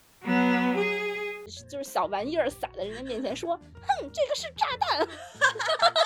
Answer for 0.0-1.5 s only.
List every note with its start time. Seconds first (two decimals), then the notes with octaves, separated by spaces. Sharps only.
0.24 F#3 B3
0.77 G#4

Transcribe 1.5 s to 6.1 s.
就是小玩意儿撒在人家面前，说：“哼，这个是炸弹。